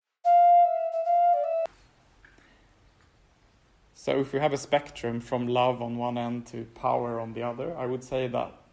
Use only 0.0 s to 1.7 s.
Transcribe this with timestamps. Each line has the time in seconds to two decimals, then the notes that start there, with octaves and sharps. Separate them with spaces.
0.24 F5
0.64 E5
0.92 E5
1.05 F5
1.33 D5
1.44 E5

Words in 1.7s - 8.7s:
So if we have a spectrum from love on one end to power on the other, I would say that